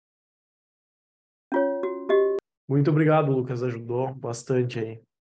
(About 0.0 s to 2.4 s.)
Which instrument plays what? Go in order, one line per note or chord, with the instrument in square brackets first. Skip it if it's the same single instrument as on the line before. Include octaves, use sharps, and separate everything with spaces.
[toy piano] C#4 F4 C#5
F#4
F#4 G4 D#5